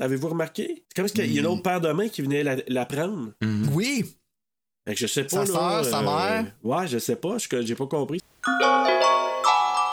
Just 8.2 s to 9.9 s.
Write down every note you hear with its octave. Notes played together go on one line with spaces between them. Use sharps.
C4 D#6 F#6
G#4 A#4 C5 C#5 G#5 C#6
F#4 C5 E5
C5 D#5 A#5 C#6
F#5 G#5 A5 B5 D6 E6
B5 D6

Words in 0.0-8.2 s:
Avez-vous remarqué? C'est comme s'il y a une autre paire de mains qui venait la, la prendre. Oui. Fait que je sais Sa pas. là, sœur, sa mère? Ouais, je sais pas. Je- J'ai pas compris.